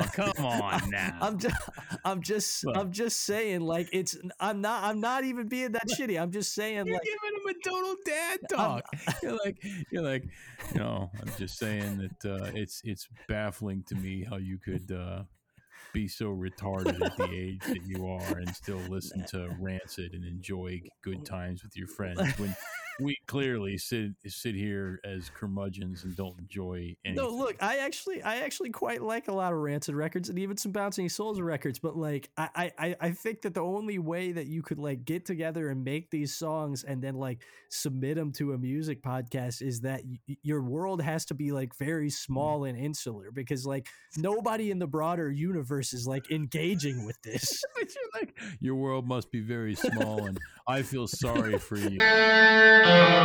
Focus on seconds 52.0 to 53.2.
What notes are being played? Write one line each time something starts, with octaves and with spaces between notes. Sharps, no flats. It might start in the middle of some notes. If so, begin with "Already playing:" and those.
Already playing: A3
F3
E3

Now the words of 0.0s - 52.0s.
Come on now. I'm just. I'm just. Look. I'm just saying. Like it's. I'm not. I'm not even being that shitty. I'm just saying. You're Like giving him a total dad talk. you're like, you're like, no. I'm just saying that uh, it's it's baffling to me how you could uh, be so retarded at the age that you are and still listen to Rancid and enjoy good times with your friends when we clearly sit sit here as curmudgeons and don't enjoy anything. No, look, I actually, I actually quite like a lot of Rancid records and even some Bouncing Souls records. But like, I, I, I think that the only way that you could like get together and make these songs and then like submit them to a music podcast is that y- your world has to be like very small and insular because like nobody in the broader universe is like engaging with this. But you're like, your world must be very small, and I feel sorry for you.